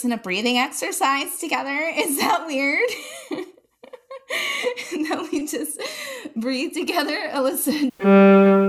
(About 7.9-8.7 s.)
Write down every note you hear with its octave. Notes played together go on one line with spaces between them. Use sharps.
G3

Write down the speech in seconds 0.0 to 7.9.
in a breathing exercise together? Is that weird? that we just breathe together. Alyssa,